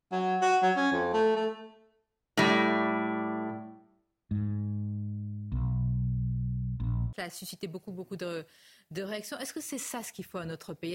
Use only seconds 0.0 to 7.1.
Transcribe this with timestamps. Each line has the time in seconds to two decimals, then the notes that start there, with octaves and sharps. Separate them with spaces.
0.12 F#3
0.42 F#4
0.62 F#3
0.76 C#4
0.92 F2
1.13 A3
1.36 A3
2.37 A2 G3
4.31 G#2
5.52 B1
6.80 A#1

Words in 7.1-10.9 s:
Ça a suscité beaucoup, beaucoup de, de réactions. Est-ce que c'est ça ce qu'il faut à notre pays?